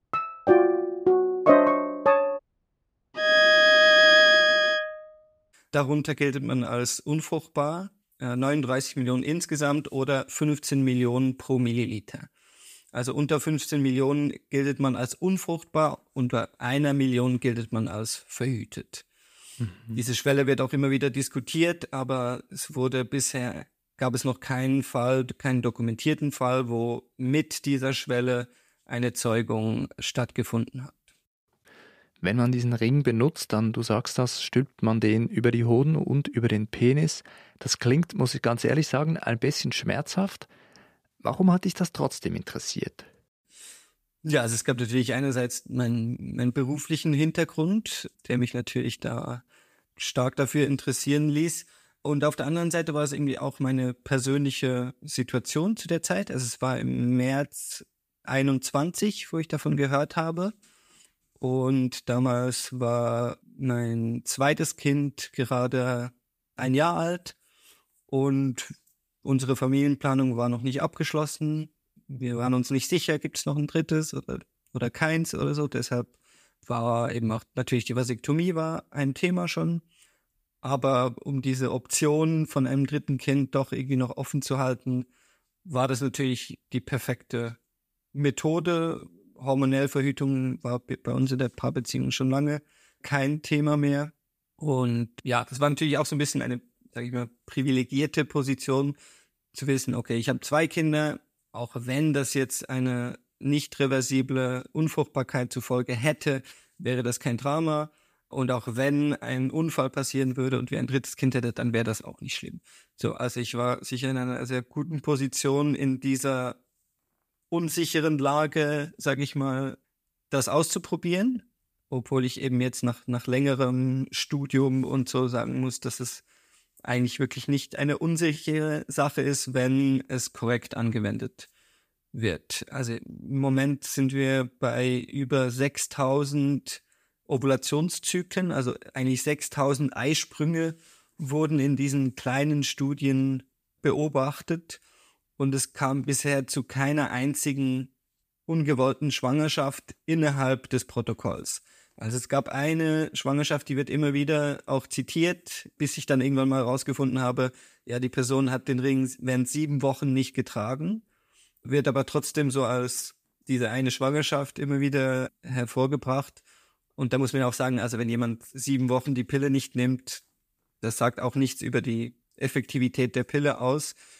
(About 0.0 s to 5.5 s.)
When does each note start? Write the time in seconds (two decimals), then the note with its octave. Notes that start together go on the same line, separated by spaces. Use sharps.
0.14 E6
0.47 F4 F#4 D5 G5
1.07 F#4
1.46 D4 C5 C#5 D#5 E5 C#6
1.67 C#6
2.06 C#5 A5 D#6
3.21 D#5 G#6